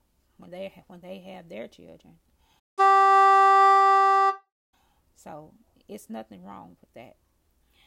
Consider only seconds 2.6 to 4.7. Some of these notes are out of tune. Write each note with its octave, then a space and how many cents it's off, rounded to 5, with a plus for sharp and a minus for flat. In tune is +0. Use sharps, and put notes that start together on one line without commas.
G4 -5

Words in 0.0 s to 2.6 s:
when they when they have their children.